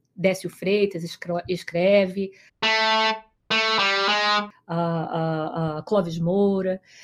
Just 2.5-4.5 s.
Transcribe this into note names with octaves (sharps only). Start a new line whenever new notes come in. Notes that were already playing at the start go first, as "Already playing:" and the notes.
A3
A3
G3
G#3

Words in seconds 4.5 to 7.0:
uh, uh, Clóvis Moura,